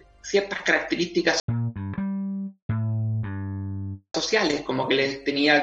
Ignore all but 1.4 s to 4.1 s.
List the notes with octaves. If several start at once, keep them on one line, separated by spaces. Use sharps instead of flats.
A#2
G2
G3
A2
G2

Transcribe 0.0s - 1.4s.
Ciertas características